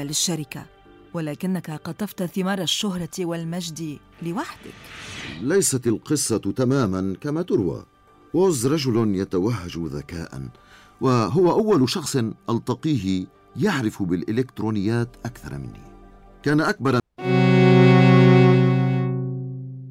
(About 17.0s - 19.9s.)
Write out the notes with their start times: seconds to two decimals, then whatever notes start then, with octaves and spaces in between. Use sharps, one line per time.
17.23 C3 F#3 F#4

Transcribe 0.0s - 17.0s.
للشركة ولكنك قطفت ثمار الشهرة والمجد لوحدك. ليست القصة تماما كما تروى. ووز رجل يتوهج ذكاء وهو أول شخص ألتقيه يعرف بالإلكترونيات أكثر مني. كان أكبر